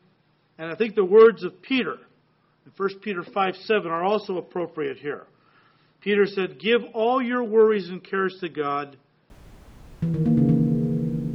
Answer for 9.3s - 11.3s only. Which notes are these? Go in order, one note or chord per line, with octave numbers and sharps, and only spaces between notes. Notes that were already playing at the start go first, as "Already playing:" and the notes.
E3
D#3
A#3
C#3
E3